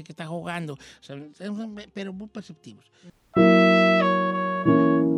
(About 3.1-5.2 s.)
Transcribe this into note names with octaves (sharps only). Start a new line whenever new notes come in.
F#3 A#3 E4 E5
C#5
C#5
E3 A#3 C#4 E4 C#5